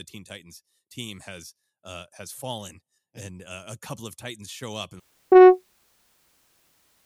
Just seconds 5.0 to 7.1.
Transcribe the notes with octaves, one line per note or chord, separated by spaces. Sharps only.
F#4